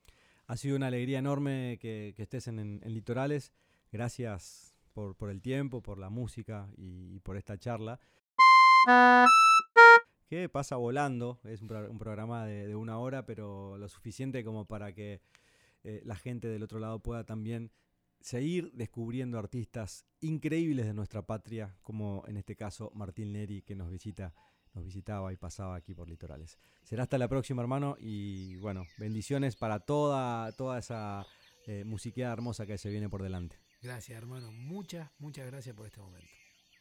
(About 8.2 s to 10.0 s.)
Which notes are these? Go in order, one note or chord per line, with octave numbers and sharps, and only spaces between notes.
C6
B3
E6
A#4